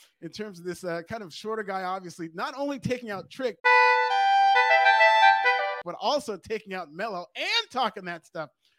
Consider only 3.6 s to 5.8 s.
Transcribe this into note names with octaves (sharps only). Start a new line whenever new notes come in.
B4 A5
G5
B4 A5
E5 G5
G5 A5
E5
G5
B4 G5
D5